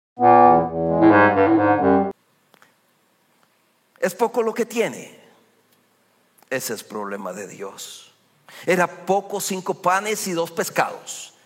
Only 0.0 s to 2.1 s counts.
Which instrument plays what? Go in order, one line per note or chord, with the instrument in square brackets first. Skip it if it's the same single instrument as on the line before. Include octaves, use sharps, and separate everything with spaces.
[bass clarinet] A#2 [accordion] B3
[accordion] E2
E2
G#3
[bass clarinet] A2
[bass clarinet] G#2 [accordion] G3
[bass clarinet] G2 [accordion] D3
[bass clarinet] A2
[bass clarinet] G#2 [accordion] D3
[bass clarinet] F#2 [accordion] G3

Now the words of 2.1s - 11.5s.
Es poco lo que tiene. Ese es problema de Dios. Era poco cinco panes y dos pescados.